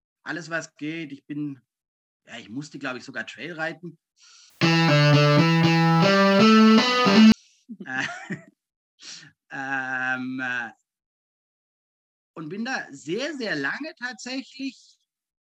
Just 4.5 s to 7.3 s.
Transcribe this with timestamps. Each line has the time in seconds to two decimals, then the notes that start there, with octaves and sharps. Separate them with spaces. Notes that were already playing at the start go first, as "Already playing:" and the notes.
4.63 E3
4.88 D3
5.14 D3
5.39 E3
5.64 E3
6.02 G3
6.40 A3
6.78 B3
7.06 G3
7.16 A3